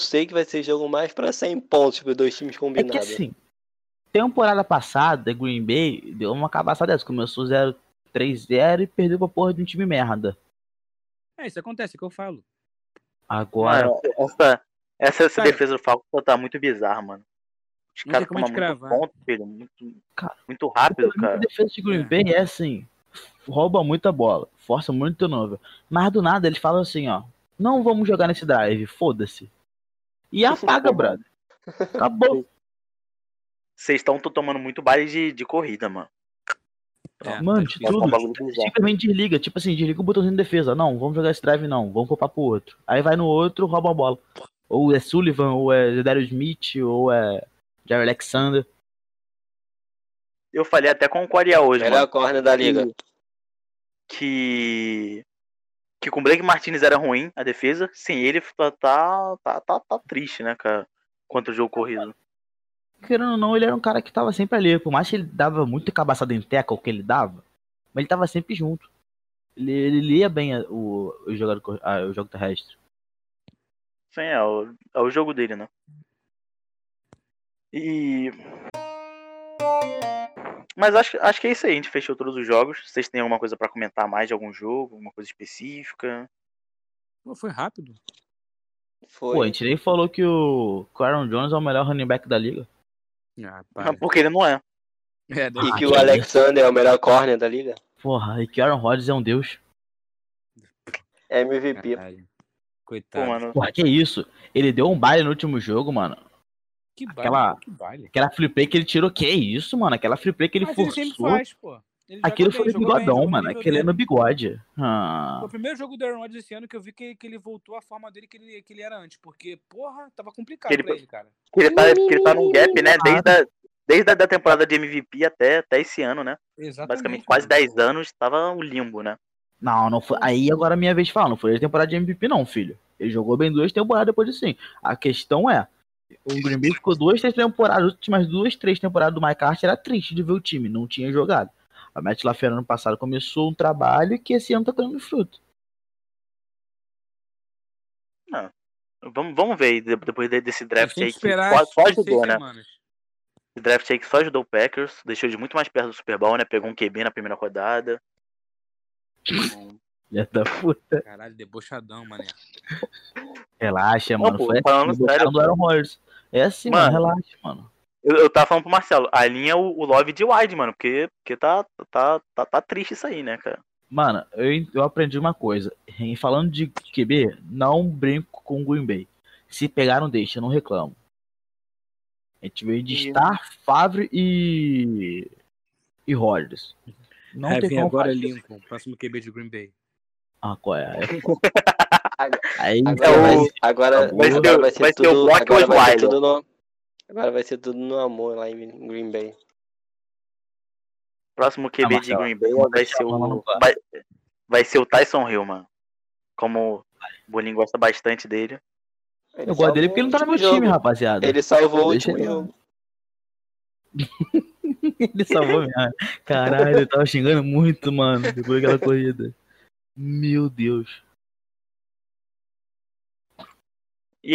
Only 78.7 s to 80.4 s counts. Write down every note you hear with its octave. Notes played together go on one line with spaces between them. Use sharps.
D#4
D4
C4
A#3